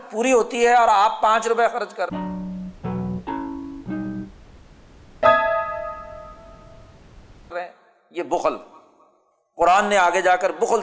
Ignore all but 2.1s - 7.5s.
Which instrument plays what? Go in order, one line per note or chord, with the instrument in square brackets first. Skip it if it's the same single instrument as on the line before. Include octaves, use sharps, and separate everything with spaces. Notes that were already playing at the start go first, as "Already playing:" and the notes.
[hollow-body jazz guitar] F#3 D4 D5 D#5 A#5
E2 B2 F#3 A4 B4
C#4 E4 A4 A5 A#5
B1 G3 D#4
[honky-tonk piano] D#5 E5 A5 D#6 G#6